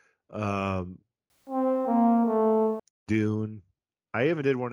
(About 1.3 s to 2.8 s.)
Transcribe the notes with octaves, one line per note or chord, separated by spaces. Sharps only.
C4
A#3
A3